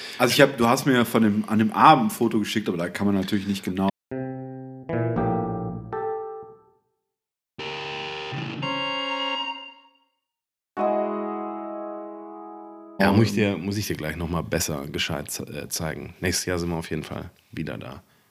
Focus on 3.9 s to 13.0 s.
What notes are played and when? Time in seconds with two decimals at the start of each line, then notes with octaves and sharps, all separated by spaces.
4.11 C3
4.89 A#2 E3
5.16 A#1 A2 A#3 G4
5.93 G4 A4
7.59 G4 A#4
8.33 C#3 E3
8.63 C#4 C5 A#5
10.77 G#3 E4 F#4 G#4 D#5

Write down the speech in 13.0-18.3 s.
Ja, muss ich dir, muss ich dir gleich nochmal besser gescheit äh, zeigen. Nächstes Jahr sind wir auf jeden Fall wieder da.